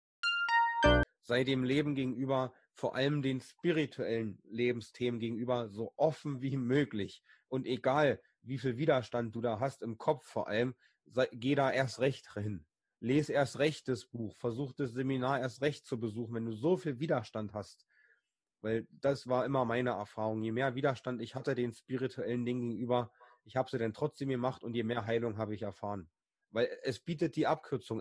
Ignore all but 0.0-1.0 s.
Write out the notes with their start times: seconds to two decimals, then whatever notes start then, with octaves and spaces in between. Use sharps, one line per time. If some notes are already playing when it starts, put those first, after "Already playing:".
0.23 F6
0.49 A#5
0.83 B1 D4 G6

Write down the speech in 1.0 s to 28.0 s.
sei dem Leben gegenüber, vor allem den spirituellen Lebensthemen gegenüber, so offen wie möglich. Und egal, wie viel Widerstand du da hast im Kopf vor allem, sei, geh da erst recht hin. Lese erst recht das Buch, versuch das Seminar erst recht zu besuchen, wenn du so viel Widerstand hast. Weil das war immer meine Erfahrung. Je mehr Widerstand ich hatte den spirituellen Dingen gegenüber, ich habe sie dann trotzdem gemacht und je mehr Heilung habe ich erfahren. Weil es bietet die Abkürzung.